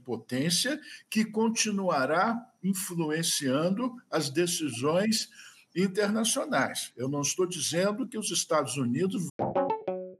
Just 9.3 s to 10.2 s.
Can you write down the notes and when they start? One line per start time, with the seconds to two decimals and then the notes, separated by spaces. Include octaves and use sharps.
9.39 C2 F2 A2
9.55 F#3 C4 C#4
9.70 A4
9.88 F#3